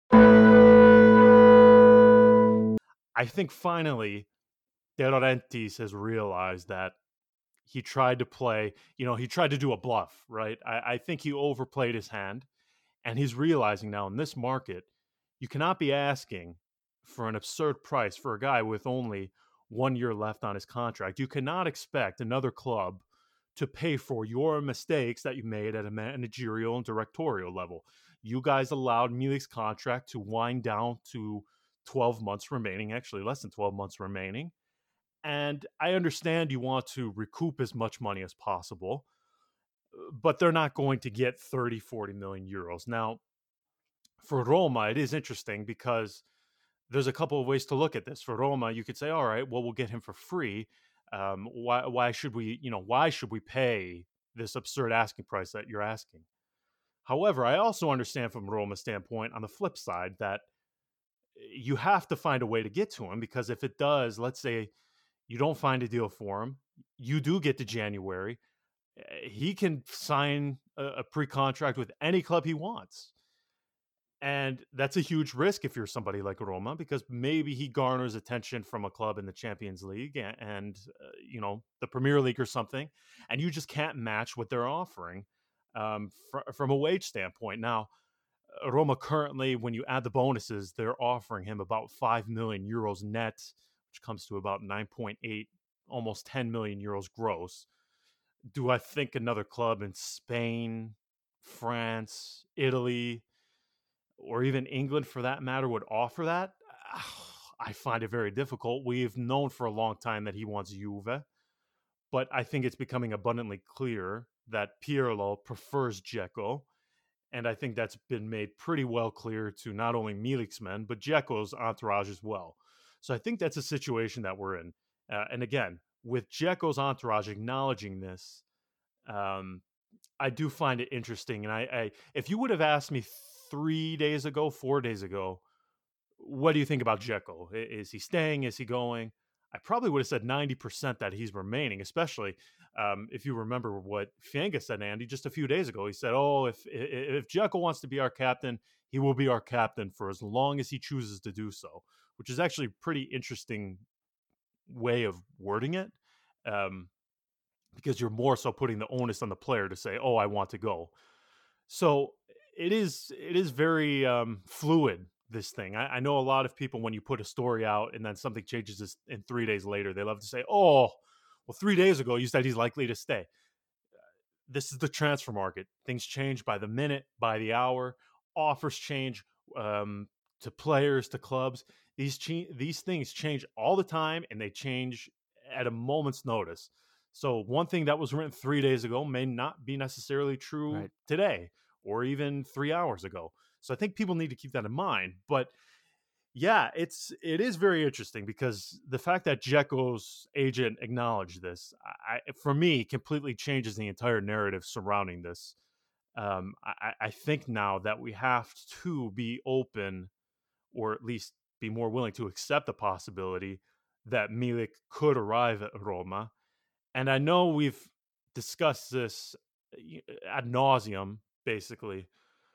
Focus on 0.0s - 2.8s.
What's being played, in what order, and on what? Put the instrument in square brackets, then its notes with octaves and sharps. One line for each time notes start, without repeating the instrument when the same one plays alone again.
[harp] A2 [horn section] B4